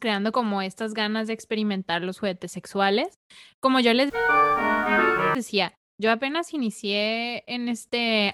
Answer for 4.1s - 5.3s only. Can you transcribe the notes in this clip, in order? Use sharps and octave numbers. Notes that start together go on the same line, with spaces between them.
A#4 F#5
D3 D5 G5 D6
G#3 A3 B3 D4 F#4 A#4
G#3 B3 D#4
D3 F4 F#4 A4 A5 F6
D#3 F#3 G3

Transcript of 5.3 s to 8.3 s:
decía, yo apenas inicié en este